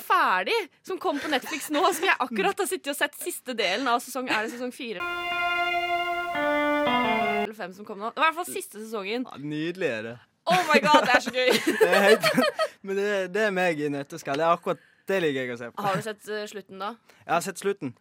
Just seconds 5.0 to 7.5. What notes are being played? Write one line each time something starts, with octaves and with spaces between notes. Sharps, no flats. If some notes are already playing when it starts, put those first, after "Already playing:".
Already playing: F4 F5
F4
D4 D5
B3 F5
A3
G#3